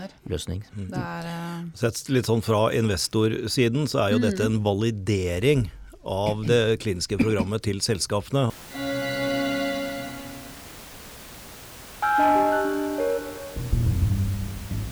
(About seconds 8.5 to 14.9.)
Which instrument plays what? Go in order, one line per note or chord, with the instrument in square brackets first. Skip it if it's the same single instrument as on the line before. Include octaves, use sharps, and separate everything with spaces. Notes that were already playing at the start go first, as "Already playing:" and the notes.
[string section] C2 B2 C#4 F5 F#6 B6
[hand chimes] G#5 E6 F6 G6
D4 D#5 A5
G4
F#6
D4
A#4 C#5
[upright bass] B2
A#2
F2
G2
G#2
G#1